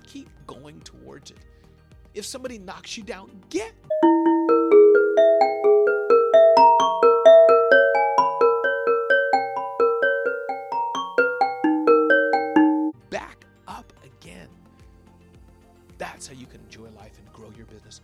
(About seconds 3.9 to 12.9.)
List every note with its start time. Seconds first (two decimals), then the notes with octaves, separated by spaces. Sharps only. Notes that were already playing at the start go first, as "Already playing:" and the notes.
Already playing: D#5
4.03 E4
4.26 E4
4.49 A#4
4.72 G#4
4.95 B4
5.17 E5
5.41 G5
5.64 G#4
5.87 B4
6.10 A#4
6.34 E5
6.57 A#5
6.80 C#6
7.03 A#4
7.26 E5
7.49 A#4
7.72 C#5
7.95 G#5
8.18 B5
8.41 A#4
8.64 C#5
8.87 A#4
9.10 C#5
9.33 G5
9.56 B5
9.80 A#4
10.02 C#5
10.26 B4
10.49 G5
10.72 A#5
10.95 C#6
11.18 B4
11.41 G5
11.64 D#4
11.87 A#4
12.10 C#5
12.33 G5
12.56 D#4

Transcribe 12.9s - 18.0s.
back up again. That's how you can enjoy life and grow your business.